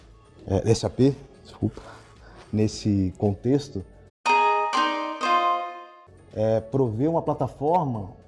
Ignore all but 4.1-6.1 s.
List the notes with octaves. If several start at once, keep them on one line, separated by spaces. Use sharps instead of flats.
G#4 D#5 A#5
D#4 G#4 D5 C6
F4 C5 D#5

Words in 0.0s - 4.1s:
é, SAP, desculpa, nesse contexto,